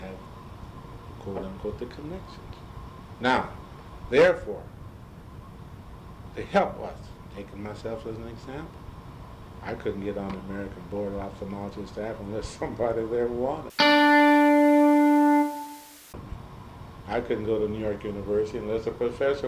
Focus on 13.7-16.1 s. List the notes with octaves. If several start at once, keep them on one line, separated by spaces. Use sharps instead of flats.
D4 D5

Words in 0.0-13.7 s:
have, quote unquote, the connections. Now, therefore, to help us, taking myself as an example, I couldn't get on the American Board of Ophthalmology staff unless somebody there wanted